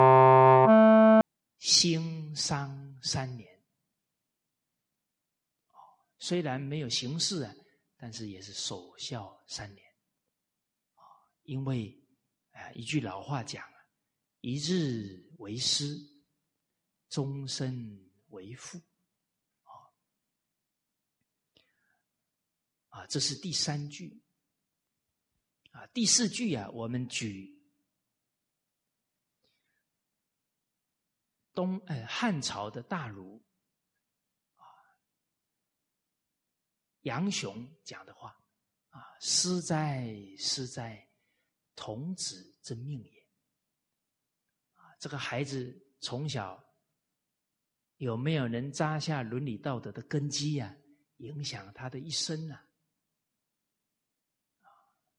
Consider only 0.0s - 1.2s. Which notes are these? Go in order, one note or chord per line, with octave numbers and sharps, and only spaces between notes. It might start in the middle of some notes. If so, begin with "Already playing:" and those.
Already playing: C3
A3